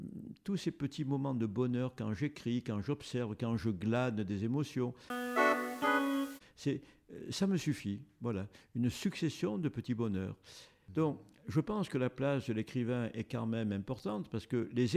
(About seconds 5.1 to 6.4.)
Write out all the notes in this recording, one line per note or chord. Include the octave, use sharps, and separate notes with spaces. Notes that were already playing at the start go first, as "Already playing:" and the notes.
Already playing: B3
D4 F#4 A4 E5
C#4 D4 G#4 B4